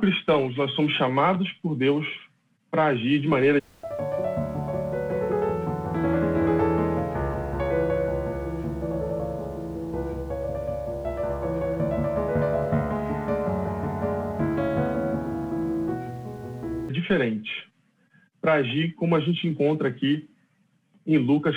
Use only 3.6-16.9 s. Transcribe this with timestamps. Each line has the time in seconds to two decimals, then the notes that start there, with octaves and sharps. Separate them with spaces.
3.83 E5
3.91 D5
3.99 D3 C#5
4.12 D5
4.18 F#3
4.24 E5
4.37 D2
4.55 D3
4.68 C#5
4.73 F#3 D5
4.92 F#3 B4
5.10 F#3 B4
5.21 A4
5.29 F#3 G#4
5.42 A4
5.47 E2
5.67 D3
5.85 E2
5.94 E4
6.03 E2 C#4
6.13 D4
6.22 G#3
6.35 E4
6.41 E2
6.47 G#4
6.59 E2 A4
6.78 G#3
6.97 C#3
7.15 C#2
7.33 C#2
7.53 C#2
7.60 C#5
7.70 E3 B4
7.89 E3 C#5
8.08 C#2
8.26 C#2
8.45 E3
8.64 D2
8.82 E3 D5
8.91 C#5
9.00 E3 A4
9.09 D5
9.19 C#3 C#5
9.38 G#3
9.56 E3
9.75 E3
9.93 C#2 B4
10.12 C#2
10.30 C#3 C#5
10.43 D5
10.49 C#3
10.55 D5
10.67 C#3 D5
10.86 C#2 D5
11.05 C#2 E5
11.17 D5
11.23 C#2
11.30 D5
11.42 E3 C#5
11.61 E3 C#5
11.74 C#5
11.79 D2 D5
11.91 E5
11.97 D2
12.04 D5
12.16 G#3 D5
12.29 B4
12.35 D2
12.42 D5
12.53 C#3 E5
12.72 D2
12.91 G#3
13.10 D3
13.28 G#3 D5
13.46 F#2
13.65 F#2
13.83 D3
14.02 G#3 D5
14.20 G#3
14.39 D2 E4
14.57 C#3 C#4
14.77 D2 B3
14.94 E3 C#4
15.13 D2 C#4
15.26 E4
15.32 C#3
15.51 E3 E4
15.69 E3
15.87 B2 F#4
16.07 B2
16.25 G#3
16.43 B2
16.62 C#2 E4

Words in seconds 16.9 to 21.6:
diferente, para agir como a gente encontra aqui em Lucas